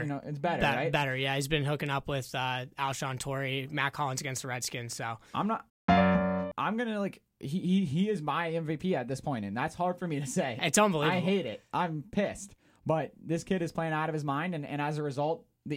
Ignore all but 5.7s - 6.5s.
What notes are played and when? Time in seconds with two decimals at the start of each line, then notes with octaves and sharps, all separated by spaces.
5.88 F#2 F5
5.97 D5
6.15 F#2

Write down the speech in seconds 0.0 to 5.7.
You know, it's better, Be- right? Better, yeah. He's been hooking up with uh, Alshon Torrey, Mack Hollins against the Redskins, so I'm not.